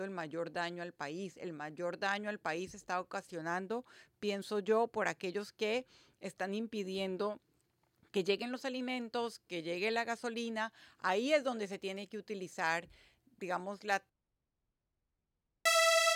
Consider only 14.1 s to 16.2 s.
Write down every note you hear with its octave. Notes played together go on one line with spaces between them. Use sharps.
E5